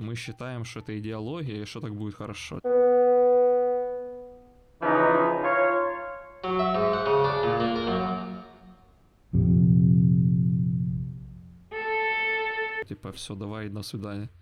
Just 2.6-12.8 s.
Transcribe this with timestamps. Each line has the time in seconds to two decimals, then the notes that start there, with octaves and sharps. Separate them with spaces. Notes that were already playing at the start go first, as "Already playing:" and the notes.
2.65 B3
4.82 C#3 E3 F3 C#4 D#4
5.43 F4 C#5
6.44 F#3
6.59 E5
6.75 G#2
6.93 F#5
7.06 C#3
7.24 D4
7.43 A#2
7.60 A#3
7.76 A#4
7.87 F#2
9.33 A#1 F2 C3
11.73 A4